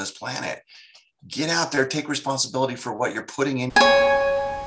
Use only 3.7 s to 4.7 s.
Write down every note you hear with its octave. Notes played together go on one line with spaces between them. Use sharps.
C#5 G#5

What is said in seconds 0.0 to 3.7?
this planet. Get out there, take responsibility for what you're putting in